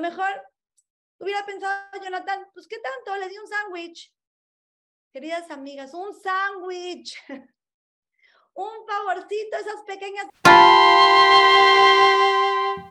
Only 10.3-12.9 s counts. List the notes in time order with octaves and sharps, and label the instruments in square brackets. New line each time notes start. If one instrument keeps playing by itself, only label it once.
[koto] F4 [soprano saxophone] G4 [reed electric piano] F5 A5 B5 [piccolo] C6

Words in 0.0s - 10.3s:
mejor hubiera pensado Jonathan, pues qué tanto, le di un sándwich. Queridas amigas, un sándwich. un favorcito, esas pequeñas